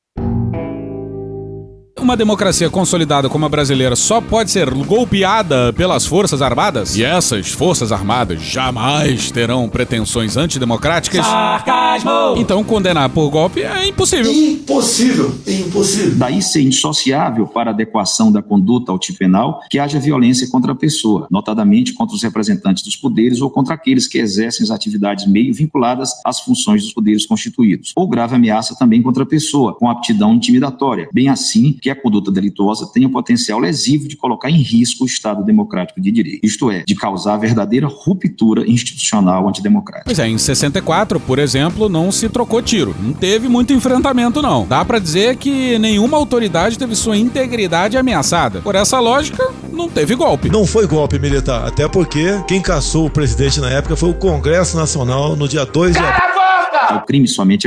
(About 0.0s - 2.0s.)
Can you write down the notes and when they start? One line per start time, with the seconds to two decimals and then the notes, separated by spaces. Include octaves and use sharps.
0.17 E1 A#1 F#2 E3 G4
0.53 G#1 E3 G#3 C#4